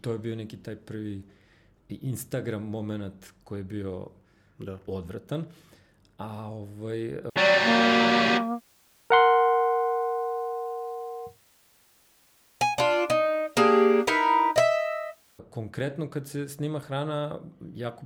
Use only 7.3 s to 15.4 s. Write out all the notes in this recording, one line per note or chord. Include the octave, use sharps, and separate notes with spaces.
F#3 G3 D5
A#3
A#4 F#5 C6
G#5
D4 F4
D#4
A#3 D4 G4 G#4
D#4 E4 A#4 B4
D#5 E5